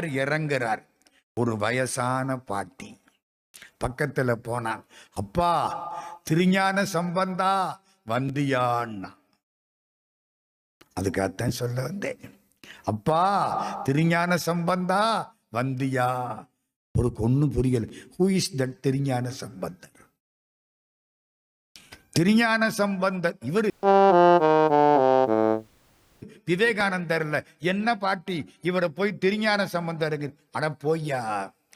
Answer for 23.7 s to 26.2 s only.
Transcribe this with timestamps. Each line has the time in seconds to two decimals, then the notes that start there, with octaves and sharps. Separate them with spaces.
23.84 G3
24.12 F3
24.40 D#3
24.70 D3
24.98 C3
25.27 A2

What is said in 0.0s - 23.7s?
இறங்குறார். ஒரு வயசான பாட்டி. பக்கத்துல போனான். அப்பா திருஞான சம்பந்தா வந்தியான்னா? அதுக்காகத்தான் சொல்ல வந்தேன். அப்பா திருஞான சம்பந்தா வந்தியா. ஒரு கொன்னு புரியல. Who is that Thirugnana Sambandar? Thirugnana Sambandar இவர்